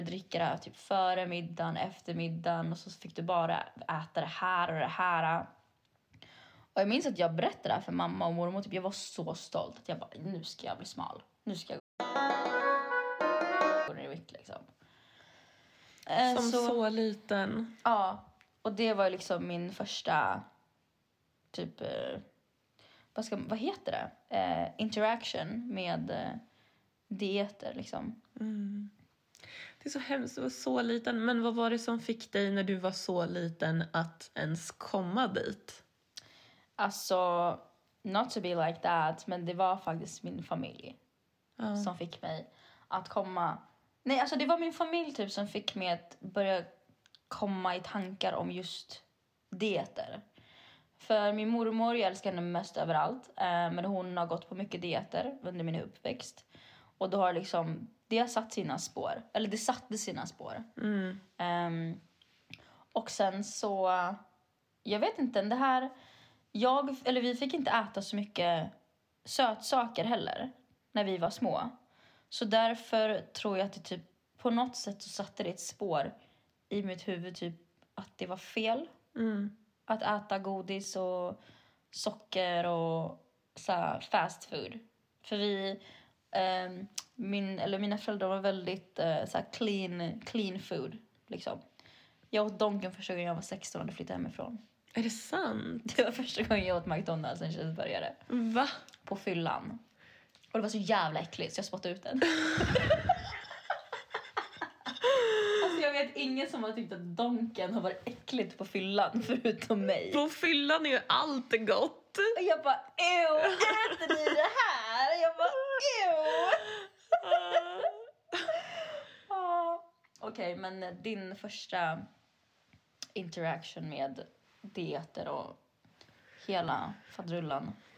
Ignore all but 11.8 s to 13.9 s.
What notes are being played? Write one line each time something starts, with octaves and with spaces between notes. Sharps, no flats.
B3
C#4
B3
B3
B4
C#4 C#5
B4
D#4 F4
F4
F#4
D#4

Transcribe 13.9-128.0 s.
gå ner i vikt liksom. Eh, Som så, liten. Ja, och det var liksom min första typ, eh, vad, ska, vad heter det? Eh, interaction med eh, dieter liksom. Det är så hemskt, du var så liten. Men vad var det som fick dig när du var så liten att ens komma dit? Alltså, not to be like that, men det var faktiskt min familj Ja. som fick mig att komma... Nej, alltså det var min familj typ som fick mig att börja komma i tankar om just dieter. För min mormor, jag älskar henne mest överallt, eh, men hon har gått på mycket dieter under min uppväxt. Och då har liksom, det har satt sina spår, eller det satte sina spår. Mm. Ehm, och sen så, jag vet inte, det här, jag, eller vi fick inte äta så mycket sötsaker heller när vi var små. Så därför tror jag att det typ, på något sätt så satte det ett spår i mitt huvud typ att det var fel Mm. att äta godis och socker och så här fast food. För vi, ehm, min, eller mina föräldrar var väldigt eh, så clean, clean food. Liksom. Jag åt Donken första gången jag var 16 och flyttat hemifrån. Är det sant? Det var första gången jag åt McDonalds, en cheeseburgare, Va? på fyllan. Och det var så jävla äckligt så jag spottade ut den. alltså jag vet ingen som har tyckt att Donken har varit äckligt på fyllan förutom mig. På fyllan är ju allt gott. Och jag bara ew, äter ni det här? Jag bara ew. Okej, men din första interaction med dieter och hela fadrullan?